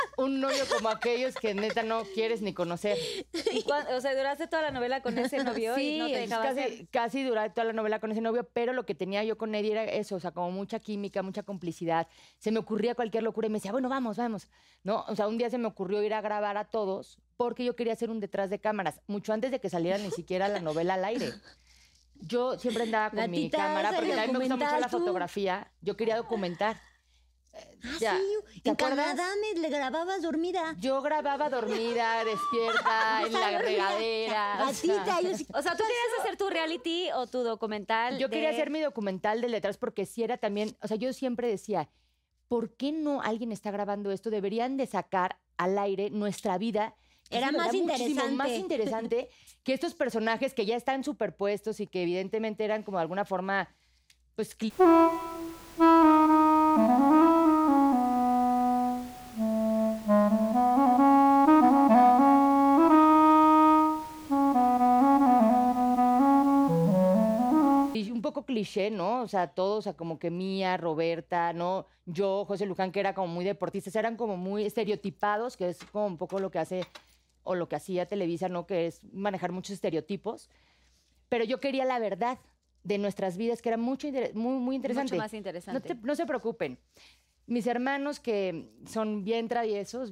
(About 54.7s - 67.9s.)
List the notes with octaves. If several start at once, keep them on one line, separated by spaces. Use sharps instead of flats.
F#4
E4
E4
D#4
D#4
A3
B3
C#4
D#4
E4
D#4
C#4
B3
A3
G#3
A3
B3
C#4
B3
C#4
D#4
B3
C#4
A3
B3
C#4
E4
D#4
C#4
B3
B3
C#4
C#4
B3
A3
B3
B3
B3
C#4
C#4
E3
G#3
F#3
A3
B3
D#4
C#4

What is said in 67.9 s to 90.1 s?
un poco cliché, ¿no? O sea, todos, o sea, como que Mía, Roberta, ¿no? Yo, José Luján, que era como muy deportistas, eran como muy estereotipados, que es como un poco lo que hace o lo que hacía Televisa, ¿no? Que es manejar muchos estereotipos pero yo quería la verdad de nuestras vidas, que era mucho inter- muy, muy interesante. Mucho más interesante. No, te- no se preocupen. Mis hermanos, que son bien traviesos,